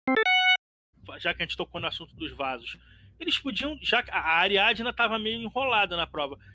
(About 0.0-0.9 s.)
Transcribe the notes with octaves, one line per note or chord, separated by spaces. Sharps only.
C4
A4
F#5